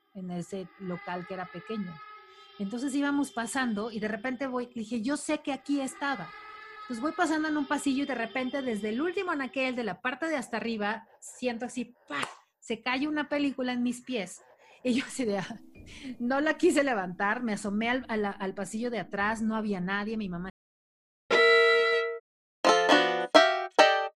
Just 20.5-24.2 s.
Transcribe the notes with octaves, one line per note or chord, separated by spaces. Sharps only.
A#4 E5
F3 F4 A4
F3 B3 D4 F#4
F#4 G4 E5 F5
G4 A4 D5 D#5 G5